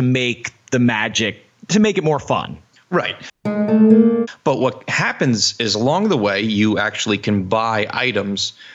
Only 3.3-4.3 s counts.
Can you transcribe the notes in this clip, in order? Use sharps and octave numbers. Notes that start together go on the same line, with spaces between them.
G#3
A3
A#3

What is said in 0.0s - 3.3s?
make the magic to make it more fun. Right.